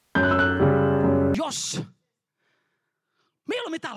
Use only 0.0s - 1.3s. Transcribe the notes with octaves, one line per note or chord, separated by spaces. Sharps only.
F#2 G6
F#6
E6
F#6
C#3 G3
F#2